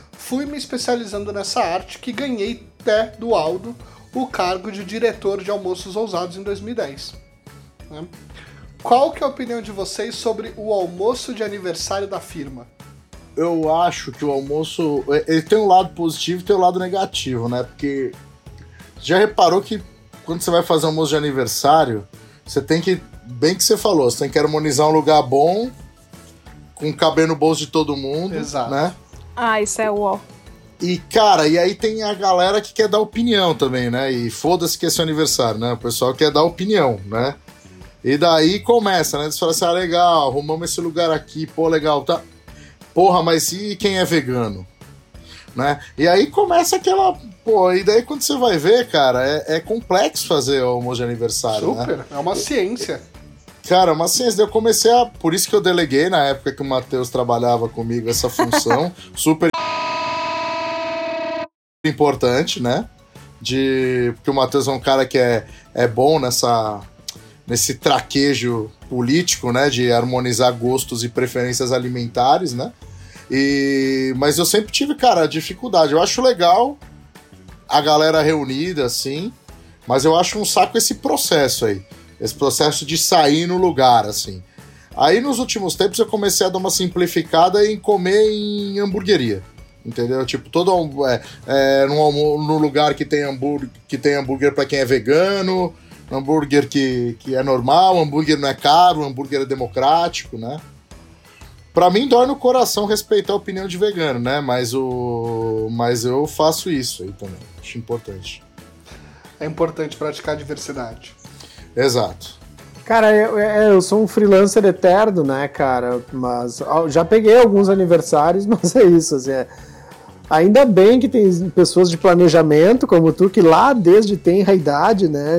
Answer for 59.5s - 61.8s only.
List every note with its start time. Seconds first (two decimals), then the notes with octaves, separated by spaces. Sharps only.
59.54 D#4 E4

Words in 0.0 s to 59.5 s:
fui me especializando nessa arte que ganhei até do Aldo o cargo de diretor de almoços ousados em 2010. né? Qual que é a opinião de vocês sobre o almoço de aniversário da firma? Eu acho que o almoço. é, Ele tem um lado positivo e tem um lado negativo, né? Porque. Já reparou que quando você vai fazer almoço de aniversário, você tem que. Bem que você falou, você tem que harmonizar um lugar bom com caber no bolso de todo mundo, Exato. né? Ah, isso é o ó. E, cara, e aí tem a galera que quer dar opinião também, né? E foda-se que é seu aniversário, né? O pessoal quer dar opinião, né? E daí começa, né? Eles falam assim: ah, legal, arrumamos esse lugar aqui, pô, legal, tá. Porra, mas e quem é vegano? Né? E aí começa aquela. Pô, e daí quando você vai ver, cara, é, é complexo fazer o almoço de aniversário, né? Super, é uma ciência. Cara, mas ciência. Daí eu comecei a. Por isso que eu deleguei na época que o Matheus trabalhava comigo essa função, super